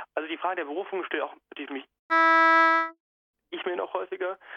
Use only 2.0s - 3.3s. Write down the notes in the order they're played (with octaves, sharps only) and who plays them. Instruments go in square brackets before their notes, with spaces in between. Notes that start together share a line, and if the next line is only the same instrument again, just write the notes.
[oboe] E4